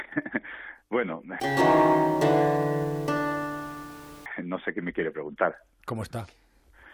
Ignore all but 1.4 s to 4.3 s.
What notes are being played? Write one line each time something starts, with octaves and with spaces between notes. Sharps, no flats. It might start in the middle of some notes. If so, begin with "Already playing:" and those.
C#3 G5
D#3 E3 F#3 C#4
D3 E3
D4